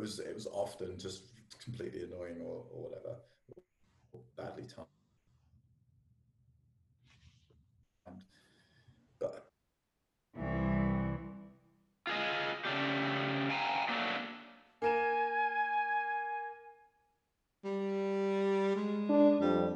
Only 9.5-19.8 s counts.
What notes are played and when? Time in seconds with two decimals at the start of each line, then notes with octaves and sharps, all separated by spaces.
10.35 C2 E3
12.07 F4 G#4 D#5
12.65 C#3 A3 C#4 D4 G4
13.50 F5 G5 G#5 A#5
13.89 F#3 A3 A#3 D4
14.82 A#3 A#4 G#5 E7
17.64 G3
18.75 G#3
19.09 D4
19.41 F2 G3